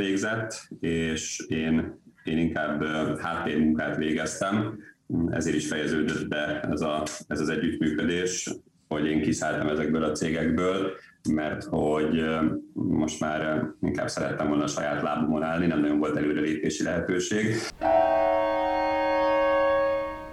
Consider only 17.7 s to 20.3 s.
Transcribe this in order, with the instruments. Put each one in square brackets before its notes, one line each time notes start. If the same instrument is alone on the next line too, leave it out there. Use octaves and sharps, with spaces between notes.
[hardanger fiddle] D#4 [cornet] C#5 [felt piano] E5 F#5 G5